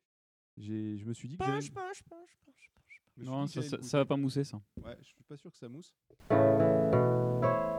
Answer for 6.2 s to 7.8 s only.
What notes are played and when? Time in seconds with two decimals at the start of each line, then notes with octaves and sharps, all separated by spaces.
6.30 A2 C#3 E3 A3
6.60 E3
6.93 B2
7.42 E4 C5 C#5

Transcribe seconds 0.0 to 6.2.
J'ai, je me suis dit que Punch, j'allais- punch, punch, punch, punch. je me suis Non, dit que ça, j'allais ça, le ça va pas mousser ça. Ouais, je suis pas sûr que ça mousse.